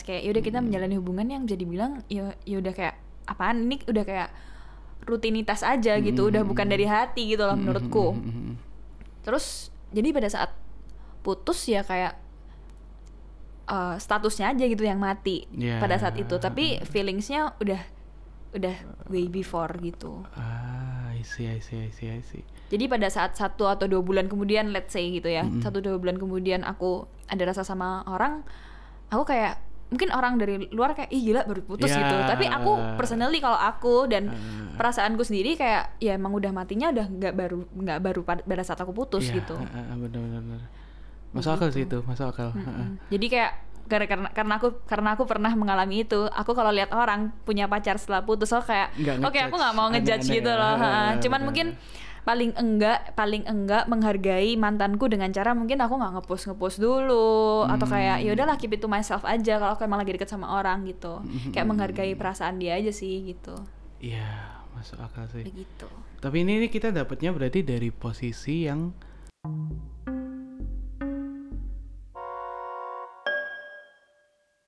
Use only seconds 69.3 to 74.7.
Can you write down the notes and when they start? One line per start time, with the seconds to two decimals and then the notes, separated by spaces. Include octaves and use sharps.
69.45 D#3
69.71 A#1
70.07 C4
70.60 F#1
71.01 C#4
71.52 F#1
72.16 F#4 B4 C#5 F5 A#5 C6
73.26 D5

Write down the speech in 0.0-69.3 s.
Kayak yaudah kita Hmm. menjalani hubungan yang jadi bilang ya yaudah kayak apaan? Ini udah kayak rutinitas aja gitu udah bukan dari hati gitu loh menurutku. Hmm, hmm, hmm. terus jadi pada saat putus ya kayak eh, statusnya aja gitu yang mati Ya. pada saat itu. Tapi feelingsnya udah udah way before gitu Ah, I see, I see, I see, I see. jadi pada saat satu atau dua bulan kemudian let's say gitu ya Mm-mm. satu dua bulan kemudian aku ada rasa sama orang aku kayak mungkin orang dari luar kayak ih gila baru putus Ya. gitu tapi aku personally kalau aku dan Ah. perasaanku sendiri kayak ya emang udah matinya udah nggak baru nggak baru pad- pada saat aku putus Iya, gitu heeh, bener bener bener. Masuk akal sih itu, masuk akal. Mm. Jadi kayak karena karena karena aku karena aku pernah mengalami itu, aku kalau lihat orang punya pacar setelah putus, aku kayak oke aku nggak mau ngejudge. gitu ya. loh. ha. Cuman benar, mungkin paling enggak paling enggak menghargai mantanku dengan cara mungkin aku nggak ngepost ngepost dulu atau kayak Hmm. ya udahlah keep it to myself aja kalau aku emang lagi deket sama orang gitu. Hmm. Kayak menghargai perasaan dia aja sih gitu. Iya, masuk akal sih. Begitu. Tapi ini, ini kita dapatnya berarti dari posisi yang